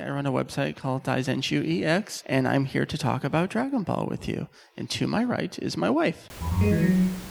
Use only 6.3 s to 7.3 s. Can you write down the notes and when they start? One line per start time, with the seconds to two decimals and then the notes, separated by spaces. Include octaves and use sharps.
6.41 E2
6.51 F#2
6.61 G#3
6.71 E3
6.81 F#3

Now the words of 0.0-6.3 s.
I run a website called Daizenshu EX, and I'm here to talk about Dragon Ball with you. And to my right is my wife.